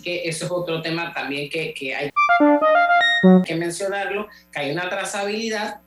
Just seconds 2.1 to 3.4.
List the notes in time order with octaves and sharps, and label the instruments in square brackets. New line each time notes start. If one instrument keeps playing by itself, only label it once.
[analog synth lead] D6
F5
D4
D#5
F5
F5
A#6
F#3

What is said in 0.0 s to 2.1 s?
que eso es otro tema también que, que hay